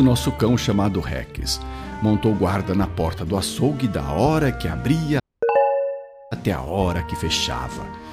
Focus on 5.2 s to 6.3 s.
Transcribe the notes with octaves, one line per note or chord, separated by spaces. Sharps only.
A#4
G#5
C#5